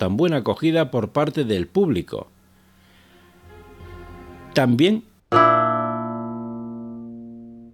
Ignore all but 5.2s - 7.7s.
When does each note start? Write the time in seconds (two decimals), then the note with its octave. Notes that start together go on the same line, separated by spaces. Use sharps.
5.32 A#2 D4 E4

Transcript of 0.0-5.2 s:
tan buena acogida por parte del público. También